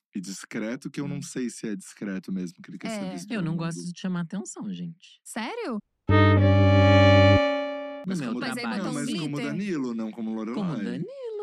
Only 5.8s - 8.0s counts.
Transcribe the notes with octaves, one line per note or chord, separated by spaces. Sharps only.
G2 D#4 A4
C#4 D5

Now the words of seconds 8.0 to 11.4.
Mas No como, Mas aí trabalho. botou não, um mas como glitter. Danilo, não como Lorelai. Como Danilo?